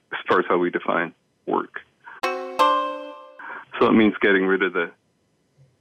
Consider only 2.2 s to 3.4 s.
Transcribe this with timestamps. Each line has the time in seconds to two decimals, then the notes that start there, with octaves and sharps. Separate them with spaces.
2.23 C4 F#4
2.59 D4 C5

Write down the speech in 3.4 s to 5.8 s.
So it means getting rid of the